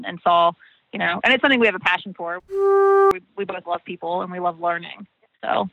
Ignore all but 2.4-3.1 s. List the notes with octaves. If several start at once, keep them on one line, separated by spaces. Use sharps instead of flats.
G4